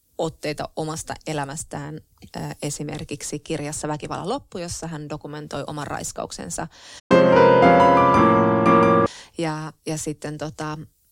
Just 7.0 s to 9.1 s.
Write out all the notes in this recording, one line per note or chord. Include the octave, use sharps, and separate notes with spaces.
C3 F3 G#3 C#4 C5
A#4
B4
C3 F3 G#3 C#4 F5
B5
D6
A2 F3 A#3 C#4 D6
A2 F3 A#3 C#4 D6
D6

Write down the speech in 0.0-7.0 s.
otteita omasta elämästään. Ö, esimerkiksi kirjassa Väkivallan loppu, jossa hän dokumentoi oman raiskauksensa.